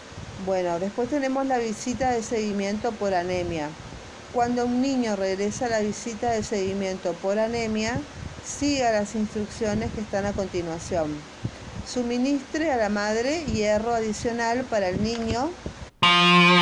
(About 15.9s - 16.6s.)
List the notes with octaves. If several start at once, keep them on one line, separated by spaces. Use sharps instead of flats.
F3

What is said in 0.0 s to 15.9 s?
Bueno, después tenemos la visita de seguimiento por anemia. Cuando un niño regresa a la visita de seguimiento por anemia, siga las instrucciones que están a continuación. Suministre a la madre hierro adicional para el niño.